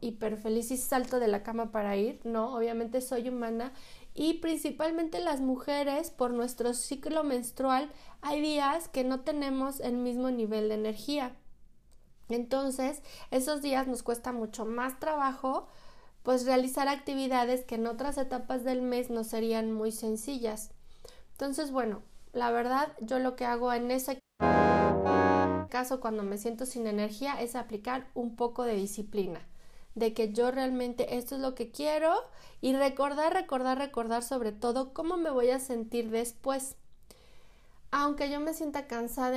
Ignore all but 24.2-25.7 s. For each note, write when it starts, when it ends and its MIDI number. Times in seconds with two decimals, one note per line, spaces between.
24.42 24.99 40
24.42 25.57 43
24.42 25.57 46
24.42 24.95 56
24.42 24.90 72
24.42 24.90 77
24.42 24.90 80
25.05 25.61 42
25.05 25.62 63
25.05 25.44 73
25.05 25.44 78
25.05 25.44 80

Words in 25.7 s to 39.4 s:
caso cuando me siento sin energía es aplicar un poco de disciplina, de que yo realmente esto es lo que quiero y recordar, recordar, recordar sobre todo cómo me voy a sentir después aunque yo me sienta cansada